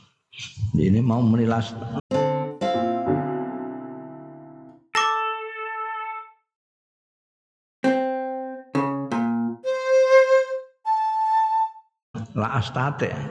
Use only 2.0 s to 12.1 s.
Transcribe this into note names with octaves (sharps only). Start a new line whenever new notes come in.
D3 C4
C4 E4 F5
A#2
B1 D3
A4 D6 A#6 E7
C4
C#3
A#2
C5
A5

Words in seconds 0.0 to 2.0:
Ini mau menilas